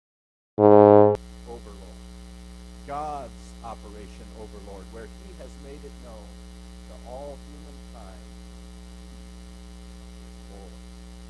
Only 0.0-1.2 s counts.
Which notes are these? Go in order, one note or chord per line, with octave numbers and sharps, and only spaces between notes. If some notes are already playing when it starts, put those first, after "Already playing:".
G#2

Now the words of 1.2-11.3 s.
overlord. God's operation overlord, where he has made it known to all humankind Lord